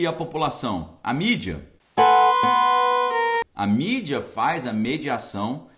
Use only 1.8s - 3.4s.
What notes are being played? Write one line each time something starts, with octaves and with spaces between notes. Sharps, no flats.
A4 B4 F#5 G#5 C6
B3
A#4